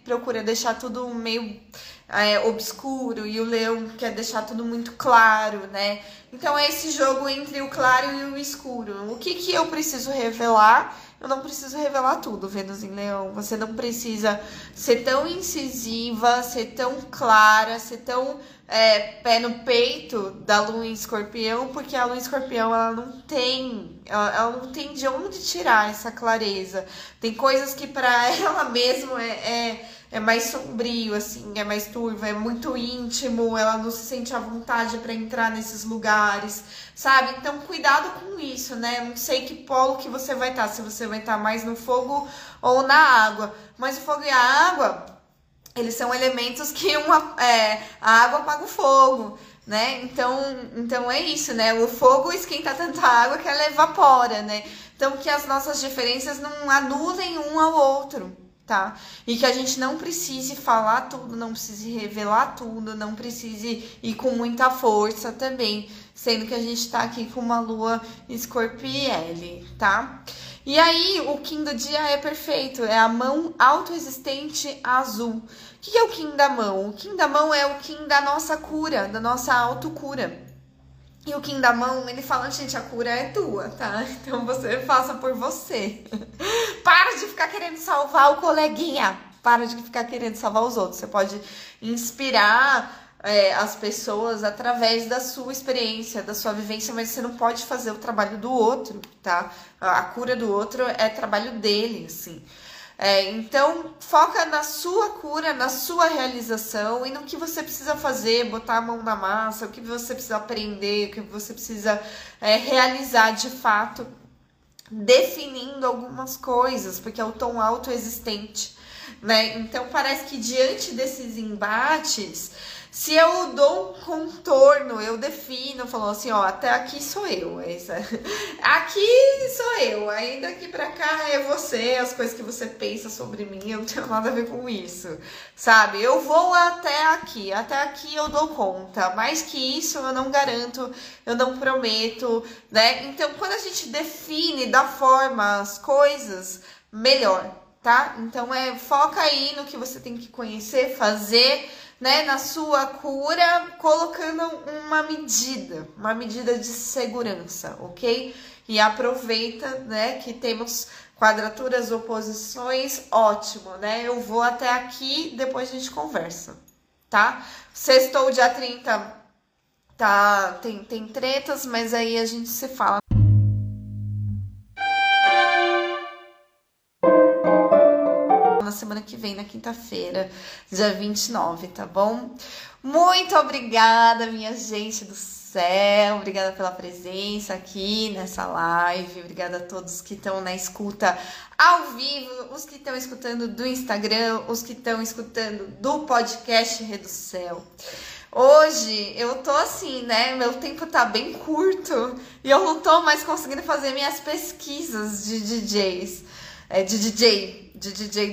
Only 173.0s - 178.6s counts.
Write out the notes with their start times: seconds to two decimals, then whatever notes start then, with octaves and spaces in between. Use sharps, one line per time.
173.11 G#1 G#2
174.79 G5
175.23 F4 D5
177.03 D#4 E4 C5
177.44 D#4 E4 C5 G#5
177.71 D4 D5 E5
178.06 D4 C5
178.29 G4 A4 F#5 G5
178.45 A#4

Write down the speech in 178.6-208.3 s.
na semana que vem, na quinta-feira, dia 29, tá bom? Muito obrigada, minha gente do céu, obrigada pela presença aqui nessa live, obrigada a todos que estão na escuta ao vivo, os que estão escutando do Instagram, os que estão escutando do podcast Reducel. Hoje eu tô assim, né? Meu tempo tá bem curto e eu não tô mais conseguindo fazer minhas pesquisas de DJs, é, de DJ, de DJ